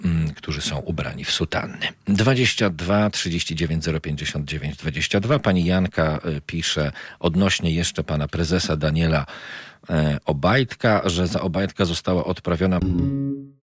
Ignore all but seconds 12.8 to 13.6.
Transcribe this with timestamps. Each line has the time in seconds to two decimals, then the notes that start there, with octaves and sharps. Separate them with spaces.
12.82 F#2
12.90 F2
12.99 C#3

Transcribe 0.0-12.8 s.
mm, którzy są ubrani w sutanny. 22 39 059 22. Pani Janka e, pisze odnośnie jeszcze pana prezesa Daniela Obajtka, że za Obajtka została odprawiona